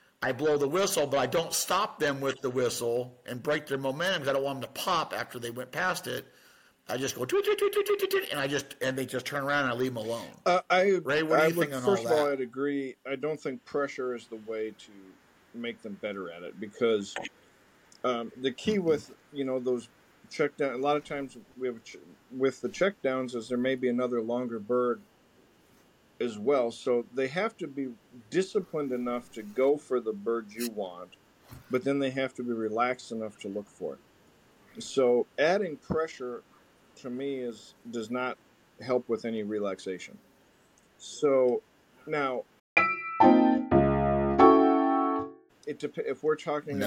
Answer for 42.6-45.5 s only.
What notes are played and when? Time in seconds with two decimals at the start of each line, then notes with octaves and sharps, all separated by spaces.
42.77 E6 B6 D7
43.20 A#3 C4 D#4 F4 G5 A5
43.71 C#2 G#3
44.38 C#4 E4 F#4 A4 G5 C#6